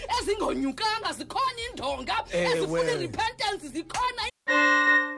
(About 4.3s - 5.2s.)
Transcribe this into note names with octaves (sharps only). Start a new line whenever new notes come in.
D4 C5 A#6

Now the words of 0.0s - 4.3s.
ezingonyukanga zikhona iindonga ezifuna i-repentance zikhona